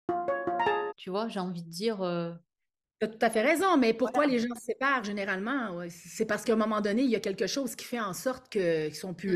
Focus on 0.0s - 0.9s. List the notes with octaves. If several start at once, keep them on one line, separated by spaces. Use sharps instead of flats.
F4
C#5
F4
A#5
G#4 A5